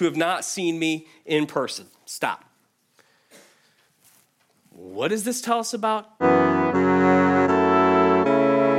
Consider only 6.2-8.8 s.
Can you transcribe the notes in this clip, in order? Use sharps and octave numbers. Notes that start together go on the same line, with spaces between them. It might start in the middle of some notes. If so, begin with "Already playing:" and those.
Already playing: F#2 E3 B3
F#2 C#3 F#3
F#2 F#3 A3 E4 A4
C#3 A3 C#4 E4